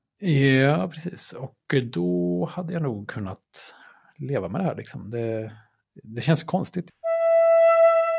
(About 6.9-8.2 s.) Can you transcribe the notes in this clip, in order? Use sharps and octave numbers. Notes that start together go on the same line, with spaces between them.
E5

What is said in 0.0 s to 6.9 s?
Ja, precis. Och då hade jag nog kunnat leva med det här. Liksom. Det, det känns konstigt.